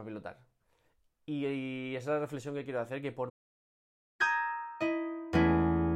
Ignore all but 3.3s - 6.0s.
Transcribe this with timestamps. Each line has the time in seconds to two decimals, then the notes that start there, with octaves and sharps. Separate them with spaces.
4.20 A#5 D#6 E6 G6 G#6 A#6
4.80 E4 D#5
5.33 E2 G#3 A3 C#4 E4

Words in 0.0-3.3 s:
pilotar. Y, esa es la reflexión que quiero hacer, que por